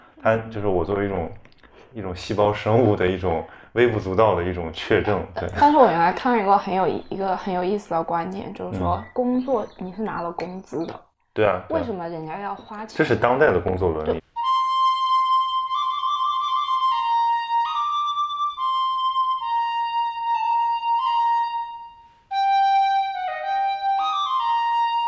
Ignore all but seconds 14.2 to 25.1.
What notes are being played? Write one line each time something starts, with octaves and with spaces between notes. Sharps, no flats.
A#5
C6
C6
D6
C6
D6
C6
D6
C6
D6
C6
D6
C6
D6
C6
C6
A#5
D#6
D6
C6
A#5
A#5
A5
A#5
C6
A#5
G5
F#5
D#5
G5
D#6
D6
C6
A#5